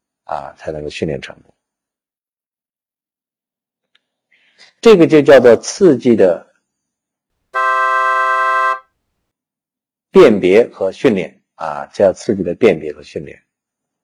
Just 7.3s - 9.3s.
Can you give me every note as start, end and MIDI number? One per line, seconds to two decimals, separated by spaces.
7.55 8.72 67
7.55 8.72 72
7.55 8.72 76